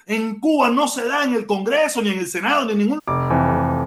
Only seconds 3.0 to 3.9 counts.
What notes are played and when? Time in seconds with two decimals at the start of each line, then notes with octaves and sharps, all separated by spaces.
3.08 F1 D6
3.30 F2 E3
3.52 F1